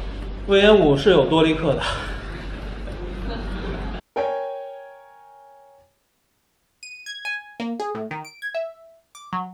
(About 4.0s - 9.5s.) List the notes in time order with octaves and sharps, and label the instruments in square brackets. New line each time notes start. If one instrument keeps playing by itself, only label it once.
[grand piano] A#4 C#5 G5 G#5
[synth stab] D#7
G#6
G#5
A#3
G#4
A2
D#3
D7
G#6
E5
D6
F#3